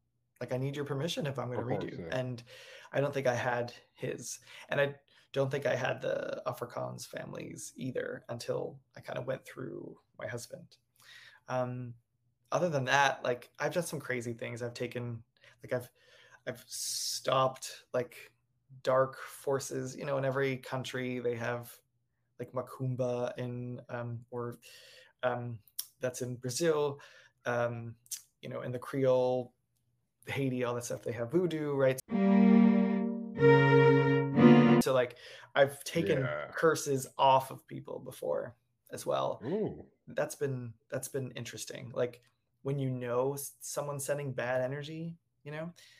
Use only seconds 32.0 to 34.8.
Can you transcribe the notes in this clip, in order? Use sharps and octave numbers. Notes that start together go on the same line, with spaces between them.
G3 A#3
C#3 A#4
D3 F#3 A#3 B3 F4